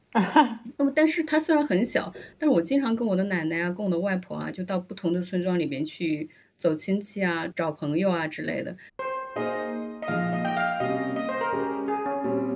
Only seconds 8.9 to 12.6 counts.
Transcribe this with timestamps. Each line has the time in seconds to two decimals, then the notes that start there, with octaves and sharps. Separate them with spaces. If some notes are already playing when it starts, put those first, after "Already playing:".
8.99 C5
9.36 A#3 D#4 G#4 C5 D#5
10.02 D#5
10.08 A#2 F3 G#3 D#4 F5
10.33 D#5
10.45 G5
10.57 F5
10.80 C3 G3 A#3 C#4 D#5
11.16 D#5
11.29 C5
11.41 A#4
11.52 G#3 C#4 G4
11.88 G#4
12.06 C#4
12.24 A#2 G3 C4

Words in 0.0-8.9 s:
那 么，但是它虽然很小，但是我经常跟我的奶奶啊，跟我的外婆啊，就到不同的村庄里边去走亲戚啊，找朋友啊之类的。